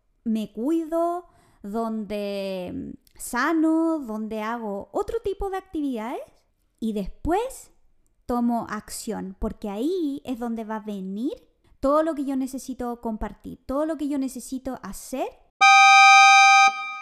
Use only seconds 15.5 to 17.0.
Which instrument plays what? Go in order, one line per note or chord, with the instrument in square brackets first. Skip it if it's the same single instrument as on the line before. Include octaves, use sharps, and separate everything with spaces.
[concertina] G5 D#6